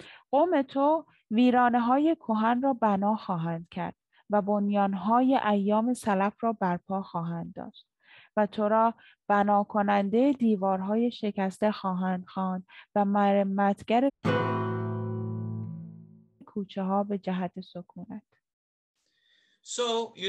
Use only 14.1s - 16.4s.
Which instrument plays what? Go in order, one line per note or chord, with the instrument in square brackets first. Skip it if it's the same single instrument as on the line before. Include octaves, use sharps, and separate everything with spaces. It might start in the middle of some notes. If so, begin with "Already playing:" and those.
[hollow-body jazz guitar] A2 E3 F#3 C4 F#4 B4